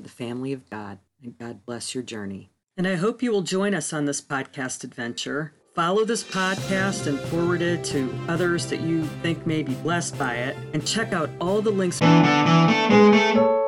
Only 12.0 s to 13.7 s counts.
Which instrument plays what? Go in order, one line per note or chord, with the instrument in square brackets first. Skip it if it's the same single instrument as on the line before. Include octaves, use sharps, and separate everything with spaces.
[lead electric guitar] E3 [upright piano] B3 D4
[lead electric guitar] D3
E3
A3
[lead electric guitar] G#3 [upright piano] G#4 B4
[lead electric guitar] A3
[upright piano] A4 C#5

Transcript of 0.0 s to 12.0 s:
the family of God, and God bless your journey. And I hope you will join us on this podcast adventure. Follow this podcast and forward it to others that you think may be blessed by it. And check out all the links